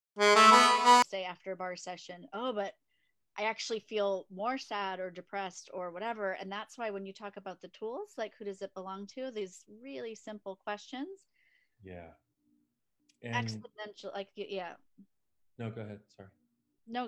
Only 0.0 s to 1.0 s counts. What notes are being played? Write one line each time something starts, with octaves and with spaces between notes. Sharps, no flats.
G#3
A3
B3
B3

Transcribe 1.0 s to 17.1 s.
say after a bar session, oh, but I actually feel more sad or depressed or whatever. And that's why when you talk about the tools, like who does it belong to? These really simple questions. Yeah. And exponential, like, yeah. No, go ahead. Sorry. No,